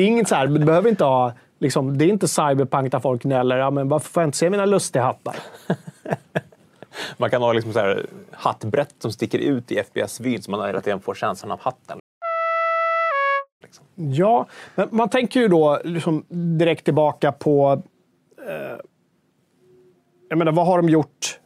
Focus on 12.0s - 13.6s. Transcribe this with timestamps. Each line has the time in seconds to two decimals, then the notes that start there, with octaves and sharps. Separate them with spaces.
12.24 E5
13.12 C#5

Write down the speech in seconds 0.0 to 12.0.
inget så här, du behöver inte ha, liksom, det är inte cyberpunk där folk gnäller. Ja, men varför får jag inte se mina lustiga hattar? Man kan ha liksom så här hattbrett som sticker ut i FPS-vyn så man hela tiden får känslan av hatten.